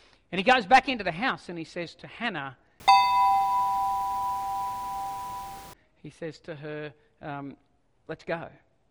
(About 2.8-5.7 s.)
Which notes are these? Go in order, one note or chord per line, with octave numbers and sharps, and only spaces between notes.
G5 B5